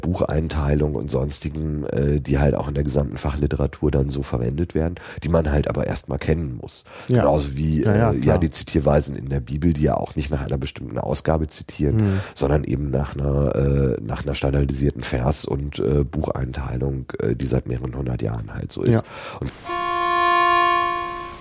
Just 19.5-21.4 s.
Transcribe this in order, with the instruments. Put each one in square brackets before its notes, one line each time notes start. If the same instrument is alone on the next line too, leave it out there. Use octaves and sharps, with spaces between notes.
[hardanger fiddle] F4 C#6